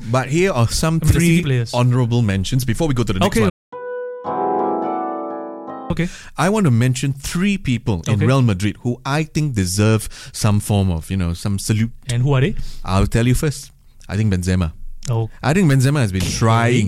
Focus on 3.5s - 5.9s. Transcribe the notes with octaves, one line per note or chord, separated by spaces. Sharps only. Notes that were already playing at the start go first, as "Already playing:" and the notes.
B4
C3 E3 F#3 G#3
A#3 E4
A4 D5 F#5 A5
G#5
C4 D#5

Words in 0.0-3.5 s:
But here are some I mean, three players. honorable mentions before we go to the next Okay, one.